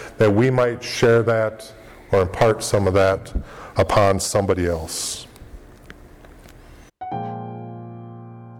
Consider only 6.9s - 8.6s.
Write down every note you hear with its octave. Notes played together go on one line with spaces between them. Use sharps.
F#5
A#2 F3 G#3 G5